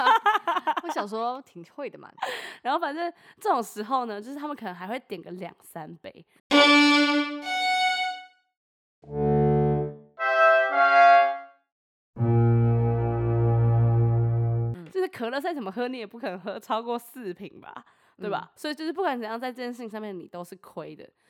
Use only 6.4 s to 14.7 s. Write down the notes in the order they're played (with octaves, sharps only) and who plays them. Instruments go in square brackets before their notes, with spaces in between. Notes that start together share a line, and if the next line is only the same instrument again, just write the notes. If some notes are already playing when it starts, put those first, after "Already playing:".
[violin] D4
F#5
[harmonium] D2 D3
[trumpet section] G4 C5 E5
C#4 G4 F5
[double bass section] A#1 A#2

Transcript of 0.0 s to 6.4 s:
我想说挺会的嘛。然后反正这种时候呢，就是他们可能还会点个两三杯，